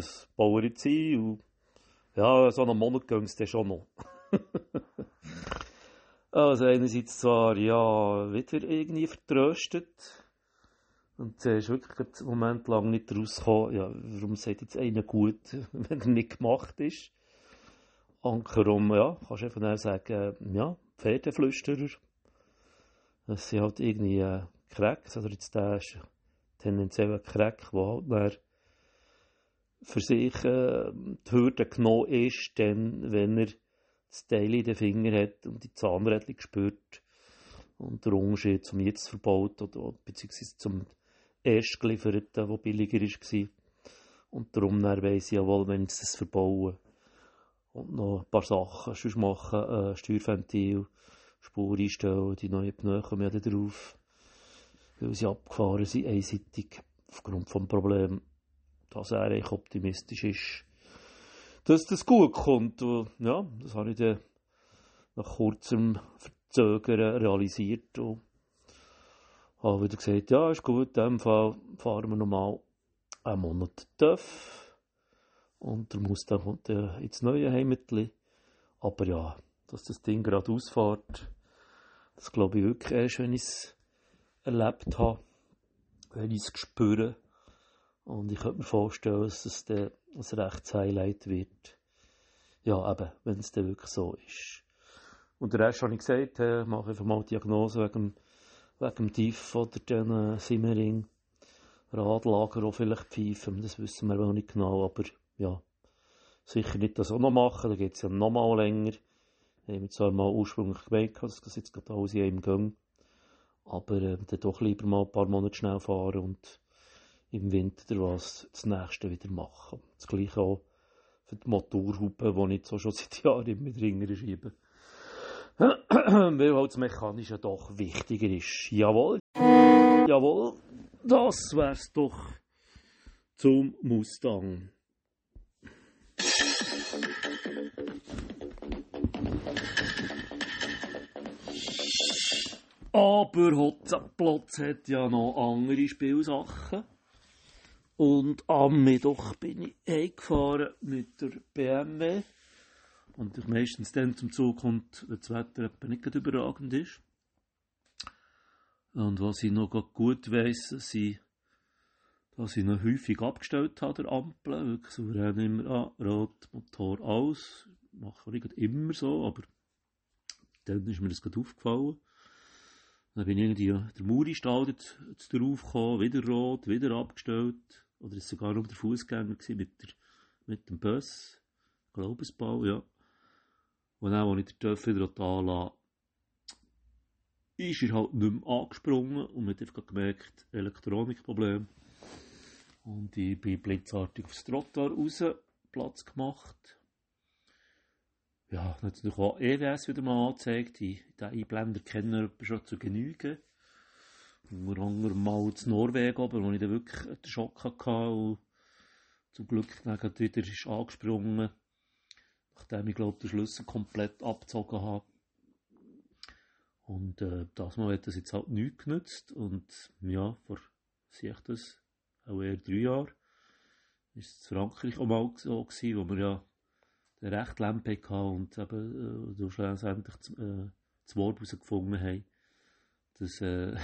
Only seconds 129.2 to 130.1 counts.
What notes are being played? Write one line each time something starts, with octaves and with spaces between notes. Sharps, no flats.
D#3 B3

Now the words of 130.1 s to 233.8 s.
jawohl, das wär's doch zum Mustang. Aber Hotzenplotz hat ja noch andere Spielsachen. Und am Mittwoch bin ich eingefahren mit der BMW. Und ich meistens dann zum Zug kommt, wenn das Wetter etwa nicht überragend ist. Und was ich noch gut weiss, sind, dass ich noch häufig abgestellt habe, der Ampel. Wirklich souverän immer an, Rot, Motor aus. Mache ich immer so, aber dann ist mir das gerade aufgefallen. Dann bin ich irgendwie, der jetzt, jetzt drauf gekommen, wieder rot, wieder abgestellt. Oder ist sogar noch der Fußgänger mit der, mit dem Bus. Glaubensbau, ja. Und dann, als ich den Töpf wieder anlasse, ist er halt nicht mehr angesprungen und man hat einfach gemerkt, Elektronikproblem. Und ich bin blitzartig aufs Trottoir raus, Platz gemacht. Ja, natürlich auch EWS wieder mal angezeigt. Den Einblender kennen wir schon zu genügen. Unter anderem mal zu Norwegen, aber wo ich dann wirklich den Schock hatte und zum Glück dann wieder ist angesprungen, nachdem ich glaube den Schlüssel komplett abgezogen habe. Und äh, das Mal hat das jetzt halt nichts genützt und ja, vor sehe ich das auch eher drei Jahren ist es Frankreich auch mal so gewesen, wo wir ja den recht Lampe hatten und eben äh, du schlussendlich äh, das Wort herausgefunden haben, dass äh,